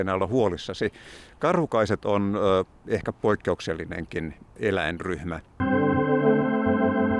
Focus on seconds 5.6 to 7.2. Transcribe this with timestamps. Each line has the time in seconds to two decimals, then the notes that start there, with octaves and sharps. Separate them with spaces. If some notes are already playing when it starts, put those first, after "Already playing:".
Already playing: G2 C4 C5
5.73 D3
5.96 D3
6.20 A3
6.43 A3
6.66 G2
6.90 A3